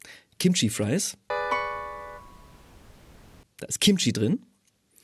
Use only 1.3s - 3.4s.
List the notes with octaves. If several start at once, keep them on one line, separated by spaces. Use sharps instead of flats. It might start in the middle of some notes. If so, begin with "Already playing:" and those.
Already playing: G#4 B4 D5
B5 C#6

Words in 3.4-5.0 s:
Da ist Kimchi drin.